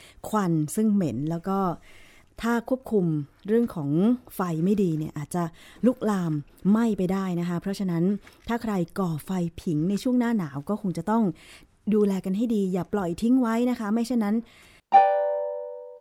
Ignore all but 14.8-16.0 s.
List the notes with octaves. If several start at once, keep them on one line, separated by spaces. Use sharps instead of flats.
B4 D5 G5 A#5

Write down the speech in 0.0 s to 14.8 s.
ควันซึ่งเหม็นแล้วก็ถ้าควบคุมเรื่องของไฟไม่ดีเนี่ยอาจจะลุกลามไหม้ไปได้นะคะ เพราะฉะนั้นถ้าใครก่อไฟผิงในช่วงหน้าหนาวก็คงจะต้องดูแลกันให้ดี อย่าปล่อยทิ้งไว้นะคะ ไม่เช่นนั้น